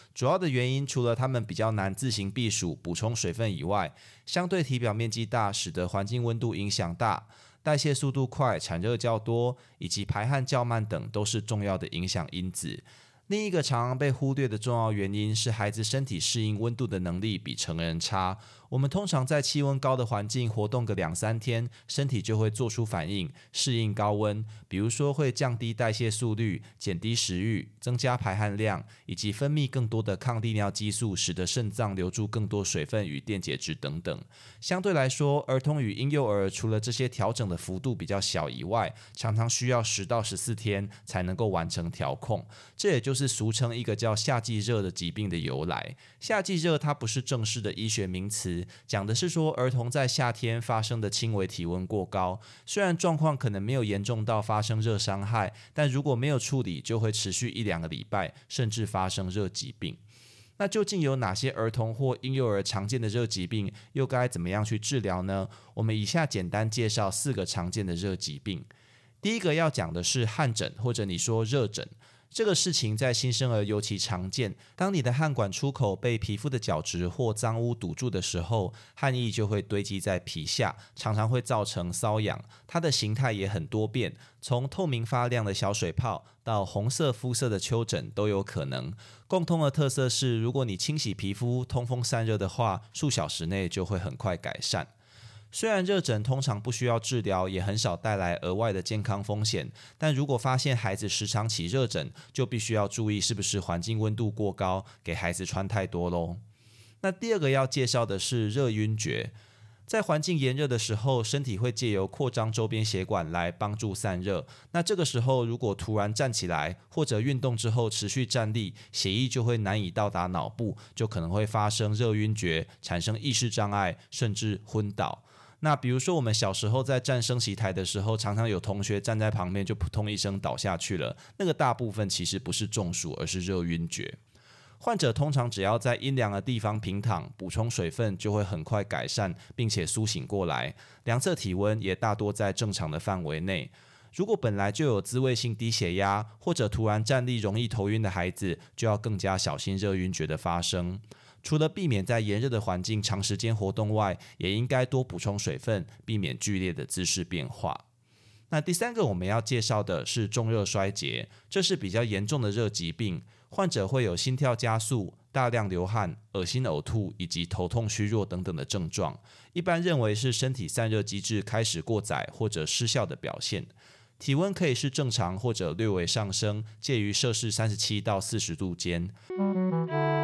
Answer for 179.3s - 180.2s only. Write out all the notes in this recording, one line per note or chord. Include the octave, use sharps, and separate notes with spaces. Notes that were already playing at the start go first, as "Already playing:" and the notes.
Already playing: F#4
G3
F#3
E3
D3 E4